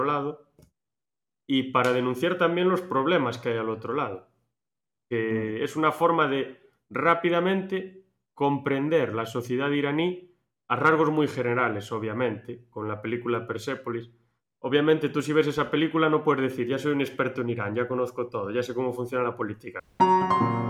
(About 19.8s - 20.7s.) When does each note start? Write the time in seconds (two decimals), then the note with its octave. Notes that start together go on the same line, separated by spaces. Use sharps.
20.00 F#3 A#5
20.21 F#3
20.30 C6
20.41 A#2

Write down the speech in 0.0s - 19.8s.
lado, y para denunciar también los problemas que hay al otro lado que mm. es una forma de rápidamente comprender la sociedad iraní a rasgos muy generales, obviamente, con la película Persepolis. Obviamente tú si ves esa película no puedes decir, ya soy un experto en Irán, ya conozco todo, ya sé cómo funciona la política.